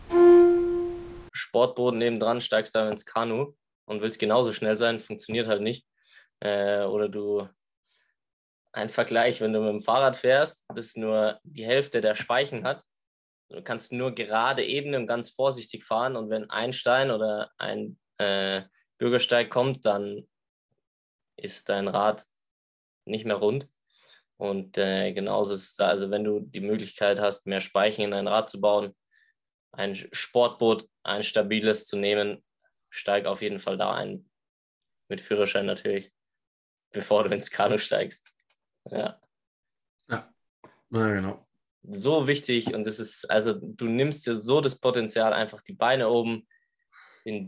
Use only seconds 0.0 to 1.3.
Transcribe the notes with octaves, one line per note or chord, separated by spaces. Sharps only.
F4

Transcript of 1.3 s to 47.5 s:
Sportboden nebendran, steigst da ins Kanu und willst genauso schnell sein, funktioniert halt nicht. Äh, oder du, ein Vergleich, wenn du mit dem Fahrrad fährst, das nur die Hälfte der Speichen hat, du kannst nur gerade Ebene und ganz vorsichtig fahren und wenn ein Stein oder ein äh, Bürgersteig kommt, dann ist dein Rad nicht mehr rund. Und äh, genauso ist es da, also wenn du die Möglichkeit hast, mehr Speichen in dein Rad zu bauen, ein Sportboot, ein stabiles zu nehmen, steig auf jeden Fall da ein. Mit Führerschein natürlich, bevor du ins Kanu steigst. Ja. Ja, ja genau. So wichtig und es ist, also du nimmst dir so das Potenzial, einfach die Beine oben, den